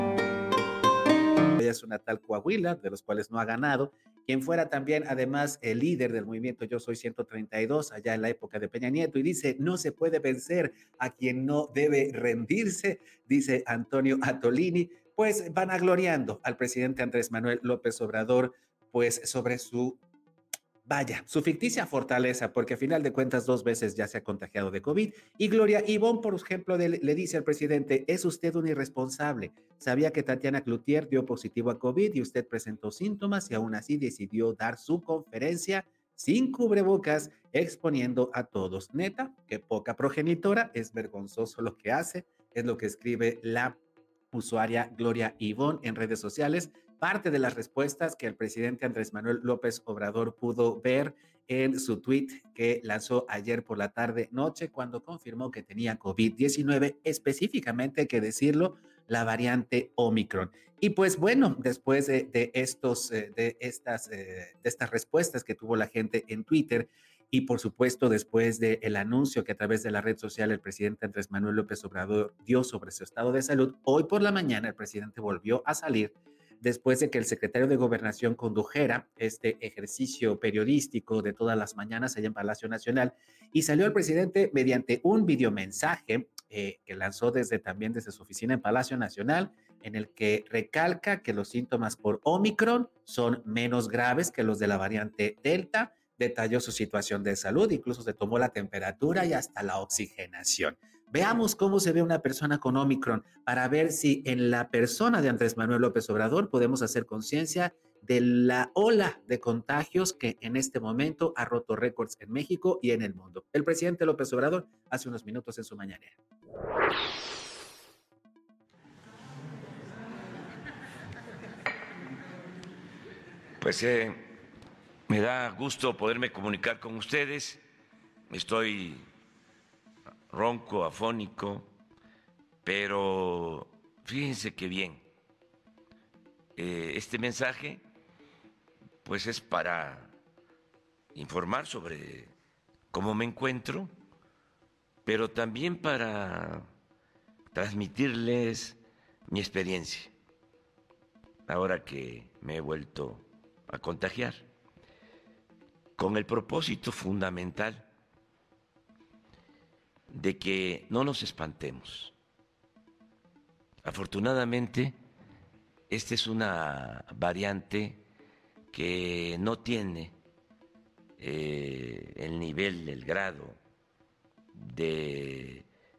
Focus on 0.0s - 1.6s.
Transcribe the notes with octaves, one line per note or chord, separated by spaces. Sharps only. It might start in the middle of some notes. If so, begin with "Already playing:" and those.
Already playing: G#2 G3 A#3
A#4
C5
A#4
C5
D4
D#4
D3 F3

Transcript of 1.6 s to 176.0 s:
ella es una tal Coahuila, de los cuales no ha ganado, quien fuera también además el líder del movimiento Yo Soy 132 allá en la época de Peña Nieto y dice, no se puede vencer a quien no debe rendirse, dice Antonio Atolini, pues van agloriando al presidente Andrés Manuel López Obrador pues sobre su Vaya, su ficticia fortaleza, porque a final de cuentas dos veces ya se ha contagiado de COVID. Y Gloria Ivón, por ejemplo, le dice al presidente, es usted un irresponsable. Sabía que Tatiana Cloutier dio positivo a COVID y usted presentó síntomas y aún así decidió dar su conferencia sin cubrebocas, exponiendo a todos. Neta, qué poca progenitora, es vergonzoso lo que hace, es lo que escribe la usuaria Gloria Ivón en redes sociales parte de las respuestas que el presidente Andrés Manuel López Obrador pudo ver en su tweet que lanzó ayer por la tarde noche cuando confirmó que tenía COVID-19, específicamente, que decirlo, la variante Omicron. Y pues bueno, después de, estos, eh, de, estas, eh, de estas respuestas que tuvo la gente en Twitter, y por supuesto después del anuncio que a través de la red social el presidente Andrés Manuel López Obrador dio sobre su estado de salud, hoy por la mañana el presidente volvió a salir después de que el secretario de Gobernación condujera este ejercicio periodístico de todas las mañanas allá en Palacio Nacional y salió el presidente mediante un videomensaje eh, que lanzó desde también desde su oficina en Palacio Nacional, en el que recalca que los síntomas por Omicron son menos graves que los de la variante Delta detalló su situación de salud, incluso se tomó la temperatura y hasta la oxigenación. Veamos cómo se ve una persona con Omicron para ver si en la persona de Andrés Manuel López Obrador podemos hacer conciencia de la ola de contagios que en este momento ha roto récords en México y en el mundo. El presidente López Obrador hace unos minutos en su mañanera. Pues eh, me da gusto poderme comunicar con ustedes. Estoy ronco, afónico, pero fíjense qué bien. Eh, este mensaje, pues es para informar sobre cómo me encuentro, pero también para transmitirles mi experiencia, ahora que me he vuelto a contagiar con el propósito fundamental de que no nos espantemos. Afortunadamente, esta es una variante que no tiene eh, el nivel, el grado de